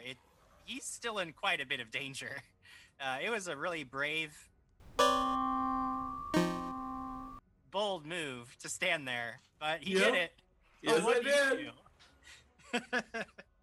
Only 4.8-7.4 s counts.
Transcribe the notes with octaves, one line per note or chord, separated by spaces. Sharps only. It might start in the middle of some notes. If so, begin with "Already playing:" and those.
C4 B4 C#5 D5 C#6 D6
F3 C4 D#4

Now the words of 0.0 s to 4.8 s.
It, he's still in quite a bit of danger. Uh, it was a really brave,